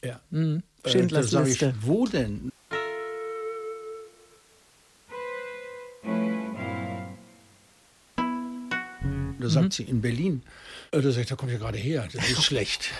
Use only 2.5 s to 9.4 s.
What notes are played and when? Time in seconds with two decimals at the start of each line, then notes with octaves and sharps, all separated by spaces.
2.71 F4 A4 A#4 E5
5.10 B4 C5
6.02 F3 G3 A3 C#4 E4 B4
6.56 G2 A#2 F#3 C4 E4 F5
8.18 B3 E4
8.71 F#4
9.01 F1 C#3